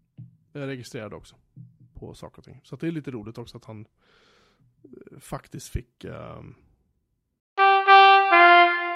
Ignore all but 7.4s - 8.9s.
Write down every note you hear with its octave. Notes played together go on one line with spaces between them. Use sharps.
G4
G4
F4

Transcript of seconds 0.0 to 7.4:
registrerade också. På saker och ting. Så det är lite roligt också att han eh, faktiskt fick uh,